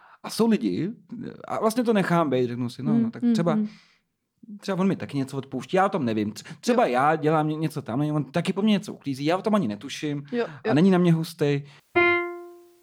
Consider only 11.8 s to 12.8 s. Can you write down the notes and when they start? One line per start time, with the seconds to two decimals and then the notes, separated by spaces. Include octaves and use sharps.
11.96 F4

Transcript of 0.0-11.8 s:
A jsou lidi, a vlastně to nechám být, řeknu si, no, no tak třeba, mm, třeba on mi taky něco odpouští, já o tom nevím. Tř- Třeba já dělám ně- něco tam, on taky po mně něco uklízí, já o tom ani netuším Jo, a jo. není na mě hustý,